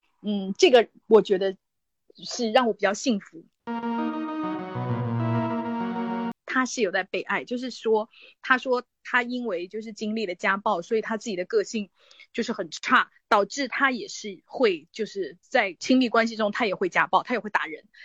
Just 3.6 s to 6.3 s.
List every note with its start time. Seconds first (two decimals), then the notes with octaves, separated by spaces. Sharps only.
3.67 A#3
3.83 A#3
3.98 D#4
4.13 D#4
4.28 D#4
4.44 F#3
4.59 F#3
4.75 B2
4.89 A#2
5.05 A#2
5.20 E4
5.35 A#3
5.50 A#3
5.65 A#3
5.80 F#3
5.96 A#3
6.11 F#3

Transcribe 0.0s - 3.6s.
嗯，这个我觉得是让我比较幸福。